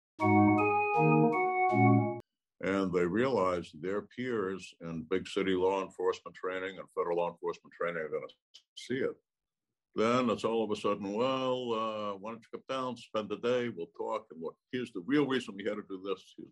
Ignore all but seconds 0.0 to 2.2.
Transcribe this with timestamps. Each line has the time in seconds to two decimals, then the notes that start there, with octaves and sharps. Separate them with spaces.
0.21 G#2 G#3 D#4 F#4 F#5
0.59 G#4 G#5
0.95 D#3 A#3 D#4
1.33 F#4 F#5
1.71 A#2 G#3 C#4